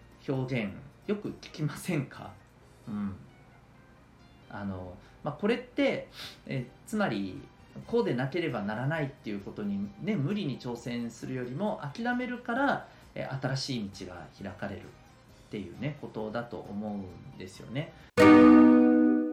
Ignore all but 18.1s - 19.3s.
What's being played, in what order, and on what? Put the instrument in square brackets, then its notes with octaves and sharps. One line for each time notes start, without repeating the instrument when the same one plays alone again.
[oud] B3 D#4 G4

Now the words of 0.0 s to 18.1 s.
表現よく聞きませんか？うん。あの、まあ、これってえつまりこうでなければならないっていうことにね無理に挑戦するよりも諦めるからえ新しい道が開かれるっていうねことだと思うんですよね。